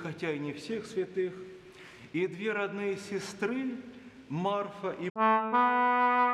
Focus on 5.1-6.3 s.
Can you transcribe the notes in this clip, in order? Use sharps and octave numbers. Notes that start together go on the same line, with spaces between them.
A3
B3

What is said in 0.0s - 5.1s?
хотя и не всех святых. И две родные сестры, Марфа и